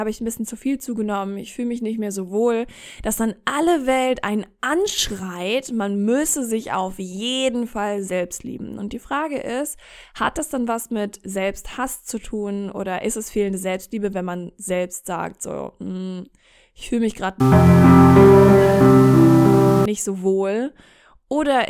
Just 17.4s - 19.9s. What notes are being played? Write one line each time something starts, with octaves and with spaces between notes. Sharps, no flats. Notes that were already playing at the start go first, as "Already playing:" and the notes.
Already playing: C3
F2
C3
G3
G3
C3
E3
G3